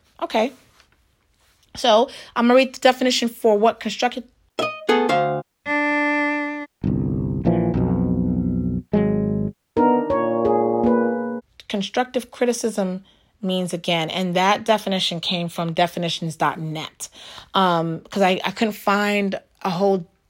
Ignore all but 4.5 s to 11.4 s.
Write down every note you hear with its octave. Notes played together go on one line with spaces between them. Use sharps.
D#5 E5
B3 G#4 A4
D2 C5 F5
D4
G1 C2
A#1 A#2 E3 F3
B1 F2 B2
G#1 F#3 G#3
B3 D4 D#4 A#4
A#2 C#5
G#4
A#3 B4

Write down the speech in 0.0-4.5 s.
Okay. So I'm gonna read the definition for what constructive